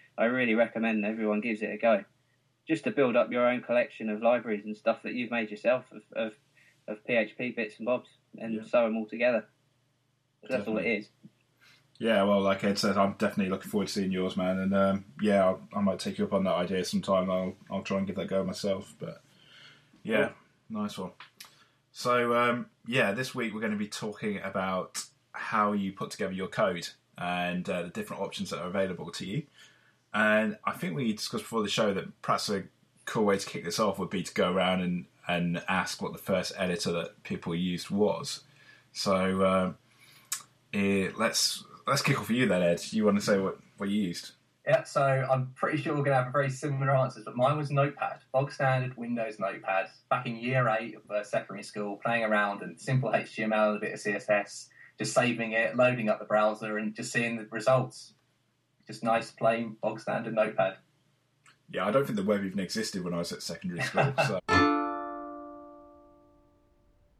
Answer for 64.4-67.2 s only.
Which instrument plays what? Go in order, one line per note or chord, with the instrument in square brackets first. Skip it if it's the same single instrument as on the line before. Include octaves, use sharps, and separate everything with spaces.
[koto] D4 F4 A4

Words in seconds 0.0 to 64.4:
I really recommend everyone gives it a go, just to build up your own collection of libraries and stuff that you've made yourself of of, of PHP bits and bobs, and Yeah. sew them all together. That's all it is. Yeah, well, like Ed said, I'm definitely looking forward to seeing yours, man. And um, yeah, I'll, I might take you up on that idea sometime. I'll I'll try and give that a go myself. But yeah, nice one. So um, yeah, this week we're going to be talking about how you put together your code and uh, the different options that are available to you. And I think we discussed before the show that perhaps a cool way to kick this off would be to go around and, and ask what the first editor that people used was. So um, eh, let's let's kick off with you then, Ed. You want to say what, what you used? Yeah, so I'm pretty sure we're going to have very similar answers, but mine was Notepad, bog standard Windows Notepad. Back in year eight of uh, secondary school, playing around and simple HTML and a bit of CSS, just saving it, loading up the browser, and just seeing the results. Just nice, plain, bog standard Notepad. Yeah, I don't think the web even existed when I was at secondary school, so